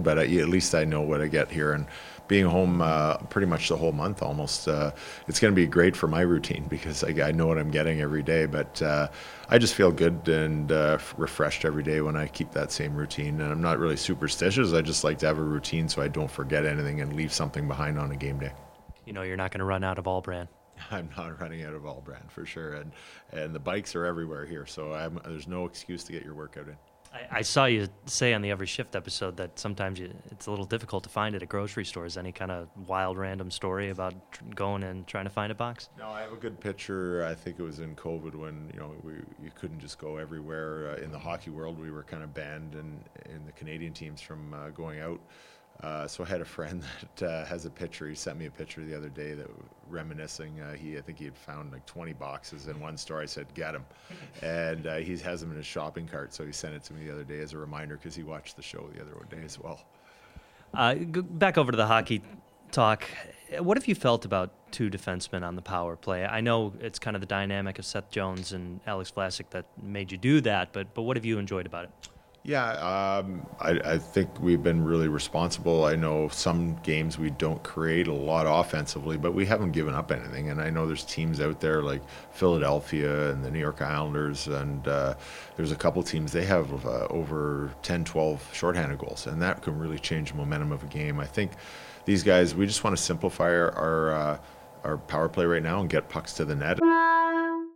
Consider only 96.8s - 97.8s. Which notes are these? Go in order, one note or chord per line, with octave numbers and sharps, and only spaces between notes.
E4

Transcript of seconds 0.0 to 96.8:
But uh, at least I know what I get here, and being home uh, pretty much the whole month almost, uh, it's going to be great for my routine because I, I, know what I'm getting every day. But uh, I just feel good and refreshed every day when I keep that same routine. And I'm not really superstitious. I just like to have a routine so I don't forget anything and leave something behind on a game day you know you're not going to run out of All-Bran. I'm not running out of All-Bran for sure, and and the bikes are everywhere here, so I'm, there's no excuse to get your workout in. I, I, saw you say on the Every Shift episode that sometimes you, it's a little difficult to find it at grocery stores. Any kind of wild, random story about tr- going and trying to find a box? No, I have a good picture. I think it was in COVID when you know we you couldn't just go everywhere. Uh, in the hockey world, we were kind of banned, and in the Canadian teams from uh, going out. Uh, so I had a friend that uh, has a picture. He sent me a picture the other day that reminiscing. Uh, he I think he had found like 20 boxes in one store. I said, "Get them," and uh, he has them in his shopping cart. So he sent it to me the other day as a reminder because he watched the show the other day as well. Uh, back over to the hockey talk. What have you felt about two defensemen on the power play? I know it's kind of the dynamic of Seth Jones and Alex Vlasic that made you do that, but but what have you enjoyed about it? Yeah, um, I, I, think we've been really responsible. I know some games we don't create a lot offensively, but we haven't given up anything. And I know there's teams out there like Philadelphia and the New York Islanders, and uh, there's a couple teams they have uh, over 10, 12 shorthanded goals, and that can really change the momentum of a game. I think these guys, we just want to simplify our. our uh, our power play right now and get pucks to the net.